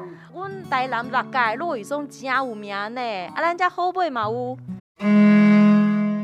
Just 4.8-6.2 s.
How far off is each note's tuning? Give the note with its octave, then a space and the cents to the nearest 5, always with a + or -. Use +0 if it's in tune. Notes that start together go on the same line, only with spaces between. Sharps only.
E3 +10 G#3 +5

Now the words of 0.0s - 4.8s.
阮台南六届落雨松真有名呢。啊，咱家后背嘛有？